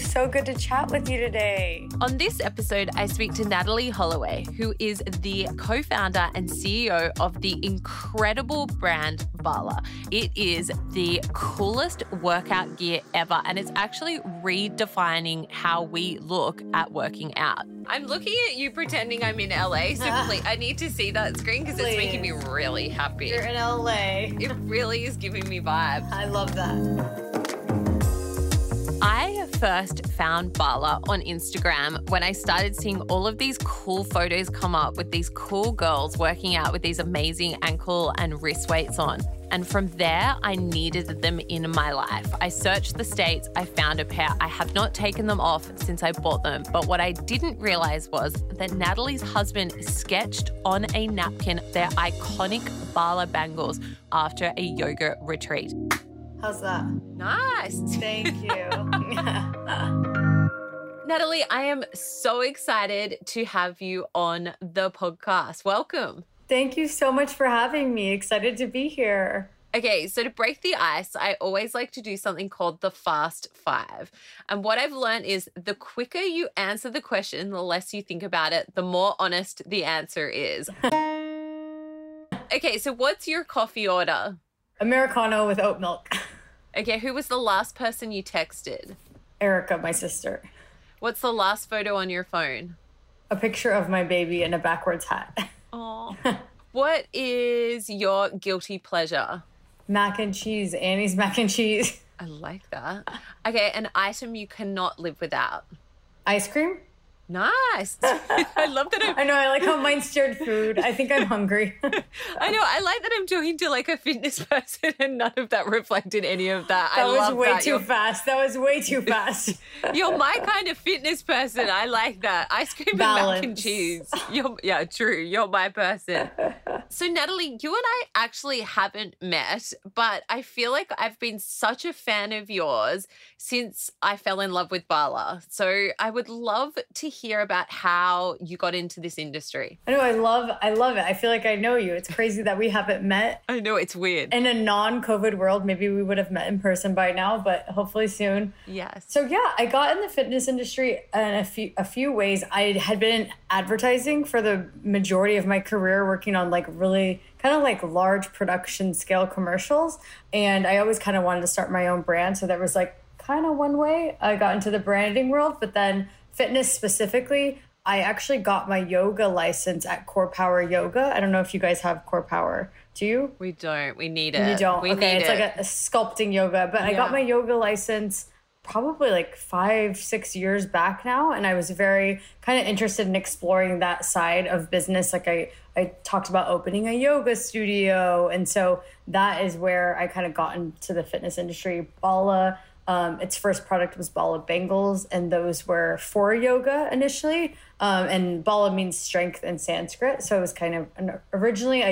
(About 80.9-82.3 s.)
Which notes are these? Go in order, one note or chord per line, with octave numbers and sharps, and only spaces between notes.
D#4